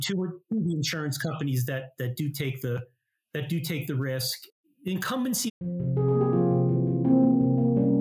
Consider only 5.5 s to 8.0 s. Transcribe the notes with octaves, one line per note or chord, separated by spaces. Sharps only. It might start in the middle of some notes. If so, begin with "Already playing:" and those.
F3
C3
C3 G#4
G#4
A#3
G4
F3 F4
C3
E3
E3
A#3 C4
A#3
C3
A#3
G3 C#4